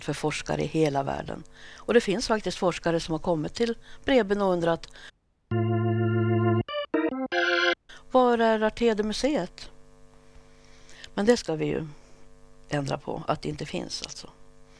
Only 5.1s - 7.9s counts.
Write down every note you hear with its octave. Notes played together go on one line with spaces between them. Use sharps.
A2 F4
D5
D#4 E4 A#4
C4
F4 C5 F5 G5 F#6 G#6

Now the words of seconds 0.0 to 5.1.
för forskare i hela världen. Och det finns faktiskt forskare som har kommit till Breben och undrat